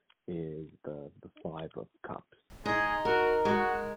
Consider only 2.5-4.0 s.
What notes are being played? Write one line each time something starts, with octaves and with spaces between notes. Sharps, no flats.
G#3 D#4 G#4
F#4 A#4
G#3 F#4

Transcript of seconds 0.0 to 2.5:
is the, the Five of Cups.